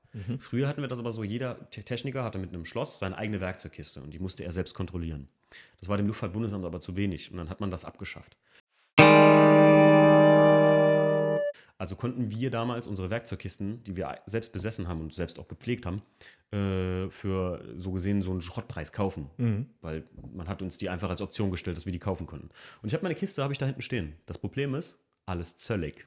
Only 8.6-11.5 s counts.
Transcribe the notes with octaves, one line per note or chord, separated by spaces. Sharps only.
D#3 G3 G#3 D5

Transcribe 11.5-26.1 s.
Also konnten wir damals unsere Werkzeugkisten, die wir selbst besessen haben und selbst auch gepflegt haben, äh, für so gesehen so einen Schrottpreis kaufen. Weil man hat uns die einfach als Option gestellt, dass wir die kaufen konnten. Und ich habe meine Kiste, habe ich da hinten stehen. Das Problem ist, alles zöllig.